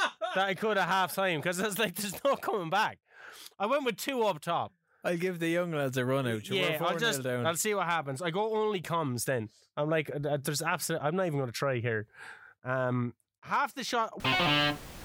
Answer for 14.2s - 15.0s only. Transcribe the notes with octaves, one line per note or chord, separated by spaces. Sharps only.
C3
F#4
F3
D3